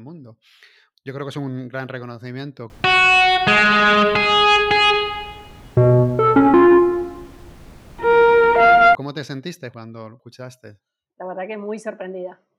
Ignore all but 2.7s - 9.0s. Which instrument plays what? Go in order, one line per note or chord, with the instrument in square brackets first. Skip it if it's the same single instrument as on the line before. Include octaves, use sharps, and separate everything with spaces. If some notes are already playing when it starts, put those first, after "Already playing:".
[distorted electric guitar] F#4
G#3
G#4
G#4
[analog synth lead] B2
A4
C#4
F4
[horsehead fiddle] A#4
F5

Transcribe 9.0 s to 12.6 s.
¿Cómo te sentiste cuando lo escuchaste? La verdad que muy sorprendida,